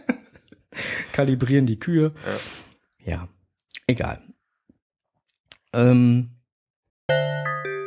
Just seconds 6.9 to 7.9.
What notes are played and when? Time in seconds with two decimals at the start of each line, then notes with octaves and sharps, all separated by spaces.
7.09 D3 C5 E5 F#6 A#6
7.45 D#6 G#6 A6 B6
7.65 G4